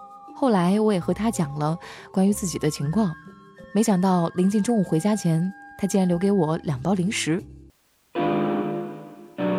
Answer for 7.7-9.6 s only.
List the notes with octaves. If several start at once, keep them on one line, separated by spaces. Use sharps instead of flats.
D#3 G#3 D4 F4 B4
B2 F#3 B3 D4 F#4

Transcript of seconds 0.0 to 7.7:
后来我也和他讲了关于自己的情况，没想到临近中午回家前，他竟然留给我两包零食，